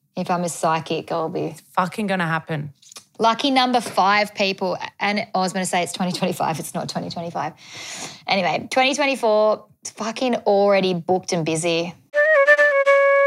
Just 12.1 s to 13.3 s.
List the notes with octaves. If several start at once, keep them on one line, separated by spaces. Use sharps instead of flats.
D5
D#5
C#5
D5
D5
C#5
C#5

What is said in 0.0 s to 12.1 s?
If I'm a psychic, I'll be. Fucking going to happen. Lucky number five people. And I was going to say it's 2025. It's not 2025. Anyway, 2024, it's fucking already booked and busy.